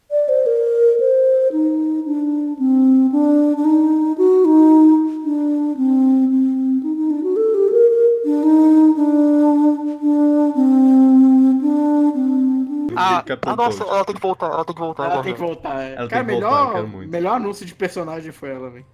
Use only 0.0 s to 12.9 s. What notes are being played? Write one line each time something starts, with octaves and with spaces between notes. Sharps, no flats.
D5
C5
A#4
C5
D#4
D4
C4
D4
D4
D#4
F#4
D#4
D4
C4
C4
D#4
D#4
D4
F#4
A4
G4
A4
A#4
A#4
D4
D#4
D4
D4
C4
D4
C4
D4